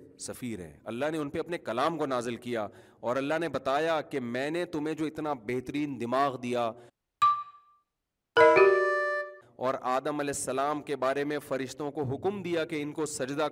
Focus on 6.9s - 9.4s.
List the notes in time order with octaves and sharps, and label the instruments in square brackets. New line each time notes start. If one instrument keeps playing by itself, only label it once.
[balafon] D6
[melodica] E4 [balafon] A#4 D#5
[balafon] F#4 G4 [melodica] D5